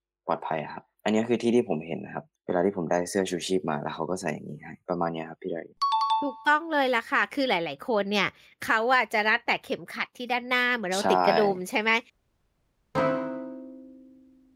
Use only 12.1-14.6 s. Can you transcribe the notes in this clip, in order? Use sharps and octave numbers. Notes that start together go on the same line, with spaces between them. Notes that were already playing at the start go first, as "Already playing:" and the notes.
C4 D#4 E4 F#4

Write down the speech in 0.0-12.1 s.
ปลอดภัยอะครับ อันนี้คือที่ที่ผมเห็นนะครับ เวลาที่ผมได้เสื้อชูชีพมาแล้วเขาก็ใส่อย่างนี้ให้ประมาณเนี้ยครับพี่ดอยถูกต้องเลยล่ะค่ะ คือหลาย ๆ คนเนี่ยเขาอะจะรัดแต่เข็มขัดที่ด้านหน้าเหมือนเราใช่ติดกระดุมใช่ไหม